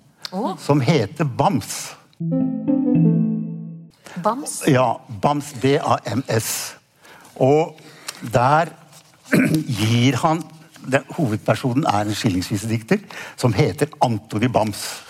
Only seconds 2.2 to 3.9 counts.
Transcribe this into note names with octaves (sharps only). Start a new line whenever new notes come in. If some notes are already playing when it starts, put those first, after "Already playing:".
Already playing: E3
C4
A3
C4 D4
B3
E3
A3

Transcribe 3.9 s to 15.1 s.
Bams. Ja, Bams. B-A-M-S. Og der gir han den, Hovedpersonen er en skillingsvisedikter som heter Antony Bams.